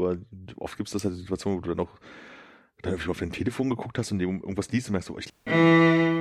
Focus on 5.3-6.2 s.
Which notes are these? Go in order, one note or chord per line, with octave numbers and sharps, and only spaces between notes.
E3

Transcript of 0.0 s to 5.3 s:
Aber oft gibt es das halt Situationen, wo du dann auch dann irgendwie auf dein Telefon geguckt hast und irgendwas liest und merkst so, oh, ich